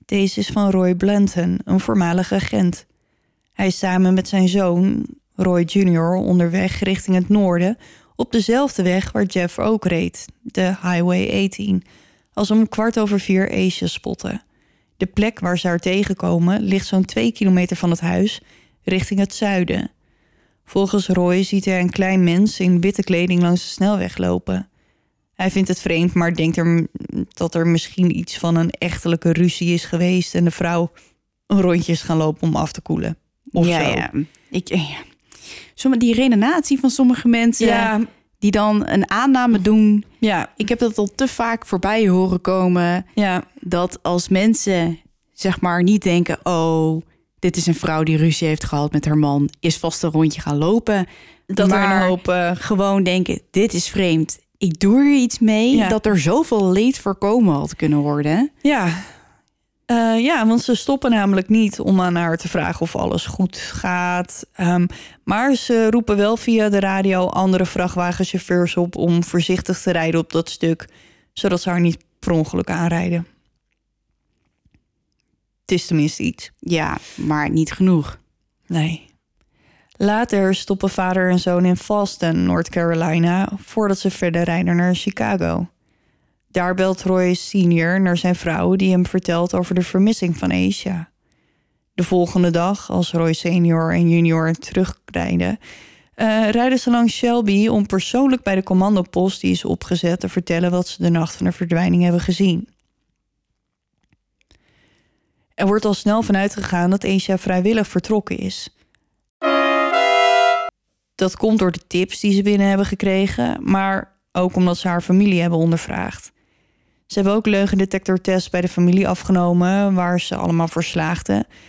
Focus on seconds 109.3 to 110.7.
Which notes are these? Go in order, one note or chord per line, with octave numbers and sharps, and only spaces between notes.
C#4 E4 F4 D#5
G4 B4 E5 F5